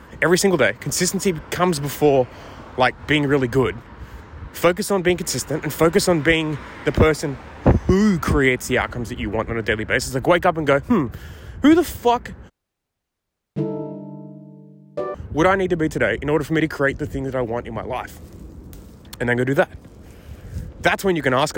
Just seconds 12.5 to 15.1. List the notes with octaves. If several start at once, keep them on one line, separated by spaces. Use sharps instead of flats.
D3 G3 D#4 E4 A4
F#4 G4 B4 D5